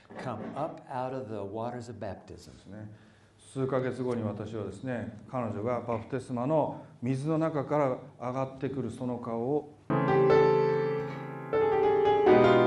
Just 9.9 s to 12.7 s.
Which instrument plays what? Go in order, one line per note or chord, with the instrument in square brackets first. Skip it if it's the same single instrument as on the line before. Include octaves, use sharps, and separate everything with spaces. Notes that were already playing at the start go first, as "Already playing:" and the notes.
Already playing: [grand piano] C#3 E3 A3 C4
[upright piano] G4
A4
A4
G#4
G4
G#4
G#4
[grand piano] B2 G#3 B3 D#4 G4 [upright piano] F#4
[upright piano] F4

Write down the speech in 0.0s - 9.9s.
come up out of the waters of baptism. 数ヶ月後に私はですね彼女がバプテスマの水の中から上がってくるその顔を